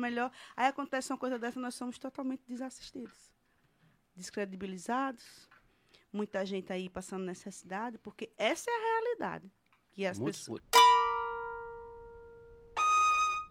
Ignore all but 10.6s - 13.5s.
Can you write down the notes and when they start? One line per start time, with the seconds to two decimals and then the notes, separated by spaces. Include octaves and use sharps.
10.73 A#4 B5 D6
12.77 D#6